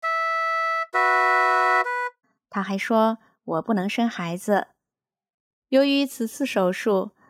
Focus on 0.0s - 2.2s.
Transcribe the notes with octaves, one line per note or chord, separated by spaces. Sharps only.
E5
F#4 B4 E5
B4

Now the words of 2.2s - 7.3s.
他还说我不能生孩子。由于此次手术，